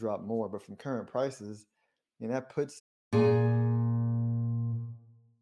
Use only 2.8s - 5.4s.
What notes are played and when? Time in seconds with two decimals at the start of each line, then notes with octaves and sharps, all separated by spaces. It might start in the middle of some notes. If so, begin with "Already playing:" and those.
3.13 A#2 G#4 G#5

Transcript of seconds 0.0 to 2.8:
dropped more, but from current prices, and that puts